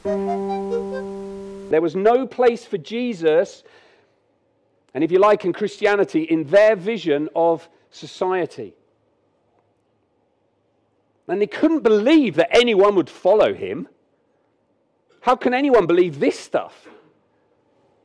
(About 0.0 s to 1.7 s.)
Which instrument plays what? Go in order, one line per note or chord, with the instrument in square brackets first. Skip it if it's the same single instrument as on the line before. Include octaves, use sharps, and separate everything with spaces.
[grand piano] G3 [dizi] D#5
[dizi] F5
G5
A#4
C5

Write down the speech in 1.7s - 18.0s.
There was no place for Jesus And if you like, in Christianity, in their vision of society. And they couldn't believe that anyone would follow him. How can anyone believe this stuff?